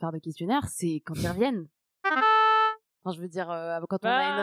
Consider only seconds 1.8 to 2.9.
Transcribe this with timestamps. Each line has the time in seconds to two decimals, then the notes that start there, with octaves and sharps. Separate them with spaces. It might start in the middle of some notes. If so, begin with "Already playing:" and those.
2.05 G4
2.10 D#4
2.16 C4
2.21 A4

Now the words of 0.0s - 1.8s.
faire de questionnaire, c'est quand ils reviennent.